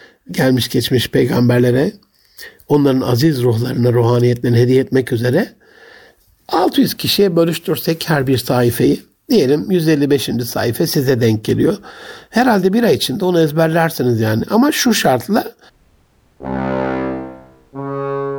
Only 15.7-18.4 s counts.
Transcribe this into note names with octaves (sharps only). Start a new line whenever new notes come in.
C2
C#3